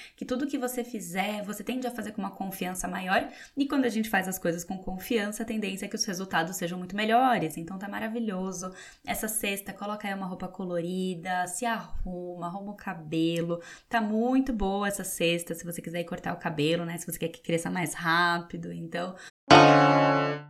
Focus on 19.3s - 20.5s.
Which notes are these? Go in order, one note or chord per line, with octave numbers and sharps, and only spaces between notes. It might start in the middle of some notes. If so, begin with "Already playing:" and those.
D3 F3 C#4 D#4 D#5 F#5 G#5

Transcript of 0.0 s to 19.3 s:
que tudo que você fizer, você tende a fazer com uma confiança maior, e quando a gente faz as coisas com confiança, a tendência é que os resultados sejam muito melhores. Então tá maravilhoso. Essa sexta, coloca aí uma roupa colorida, se arruma, arruma o cabelo. Tá muito boa essa sexta, se você quiser cortar o cabelo, né? Se você quer que cresça mais rápido. Então,